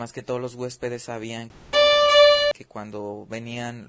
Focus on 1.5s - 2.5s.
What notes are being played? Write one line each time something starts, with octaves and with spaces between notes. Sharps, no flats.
D5
D5